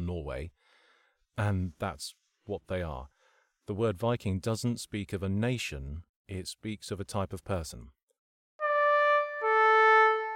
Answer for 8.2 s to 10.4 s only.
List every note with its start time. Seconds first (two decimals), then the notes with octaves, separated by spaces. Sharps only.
8.62 D5
9.45 A4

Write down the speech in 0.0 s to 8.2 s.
Norway, and that's what they are. The word Viking doesn't speak of a nation; it speaks of a type of person.